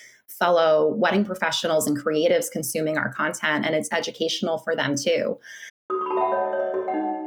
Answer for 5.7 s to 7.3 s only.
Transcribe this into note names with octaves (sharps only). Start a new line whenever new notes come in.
F#4 D#6
C#6
B5
F#4 A5
E5
F#5
C#5 D#5
D#5
C#5
D#5
F#4 D#5
F#5
D#4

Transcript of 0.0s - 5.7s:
fellow wedding professionals and creatives consuming our content, and it's educational for them, too.